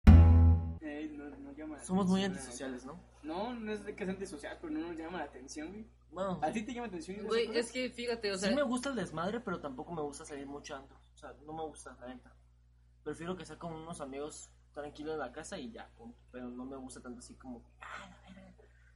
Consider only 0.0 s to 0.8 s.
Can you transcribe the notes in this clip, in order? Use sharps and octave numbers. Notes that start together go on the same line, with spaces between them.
E2